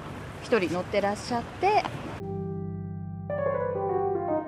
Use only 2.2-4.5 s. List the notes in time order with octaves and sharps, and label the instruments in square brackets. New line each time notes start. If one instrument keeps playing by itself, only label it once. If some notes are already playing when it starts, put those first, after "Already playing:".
Already playing: [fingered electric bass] G1 G2 E3 [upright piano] G4
[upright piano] D5
C#5
C5
B4
G4
F#4
G4
F4
D#4